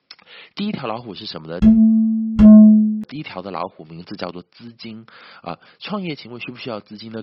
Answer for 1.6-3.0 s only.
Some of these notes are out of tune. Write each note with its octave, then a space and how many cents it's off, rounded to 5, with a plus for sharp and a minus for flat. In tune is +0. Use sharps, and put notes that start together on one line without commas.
A3 +10
A3 -45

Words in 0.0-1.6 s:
第一条老虎是什么呢？